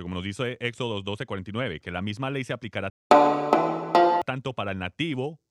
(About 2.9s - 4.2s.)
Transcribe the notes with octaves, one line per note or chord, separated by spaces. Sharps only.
D3
E3
F3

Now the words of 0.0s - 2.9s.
como nos dice Éxodo 12:49, que la misma ley se aplicará